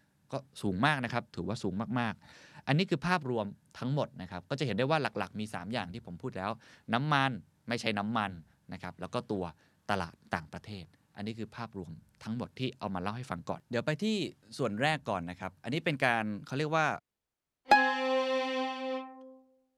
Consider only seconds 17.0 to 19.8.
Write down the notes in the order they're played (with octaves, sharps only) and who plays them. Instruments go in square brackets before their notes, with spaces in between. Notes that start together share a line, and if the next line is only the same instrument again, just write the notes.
[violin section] C4 [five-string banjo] G#5